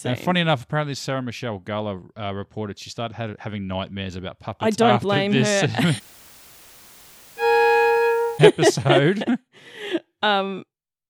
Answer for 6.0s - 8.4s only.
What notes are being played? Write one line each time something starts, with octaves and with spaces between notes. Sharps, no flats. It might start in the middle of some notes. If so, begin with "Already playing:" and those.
A#4 G#5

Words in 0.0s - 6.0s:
scene. And funny enough, apparently Sarah Michelle Gellar uh, reported she started had, having nightmares about puppets. I don't blame this her.